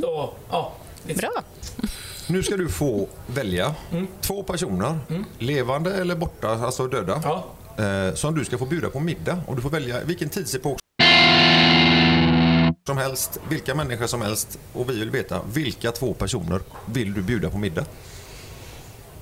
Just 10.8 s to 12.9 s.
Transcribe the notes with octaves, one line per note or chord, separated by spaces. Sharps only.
E2 F4